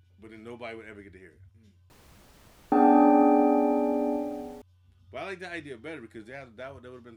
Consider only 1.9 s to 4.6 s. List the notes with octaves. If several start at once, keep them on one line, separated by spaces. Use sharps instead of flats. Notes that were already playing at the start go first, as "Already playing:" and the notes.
B3 C#4 D4 G#4 D5 G5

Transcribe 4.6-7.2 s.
But I like that idea better because they had, that would that would have been